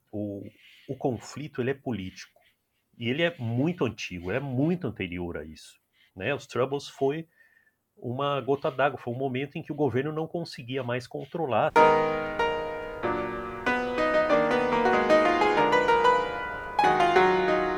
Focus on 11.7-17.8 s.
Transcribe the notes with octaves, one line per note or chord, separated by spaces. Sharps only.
D#3 G#3 B3 D#4 A#4 A#5
A#4 A#5
A#2 F#3 D4
B3 B4
D#4 D#5
D#4 D#5
D#3 A#3 D4 D#4 D5
B3 B4
A#3 A#4
F#4
G#3 G#4
D#4 D#5
F4 F5
G#4 G#5
D3 F3 G#3 D4 A#4 A#5
B4 B5
A#4 A#5
B4 B5
G#5
D#3 G#3 D#4 F#4 F#5
F4 F5
F#3 F#4
D#4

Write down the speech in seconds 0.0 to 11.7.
O, o conflito ele é político. E ele é muito antigo, é muito anterior a isso. Né? Os Troubles foi uma gota d'água, foi um momento em que o governo não conseguia mais controlar a